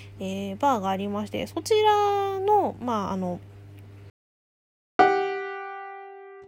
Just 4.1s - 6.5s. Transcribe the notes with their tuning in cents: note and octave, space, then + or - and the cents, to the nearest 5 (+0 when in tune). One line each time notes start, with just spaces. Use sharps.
G4 +0 F#5 +0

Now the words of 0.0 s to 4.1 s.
えーバーがありましてそちらのまああの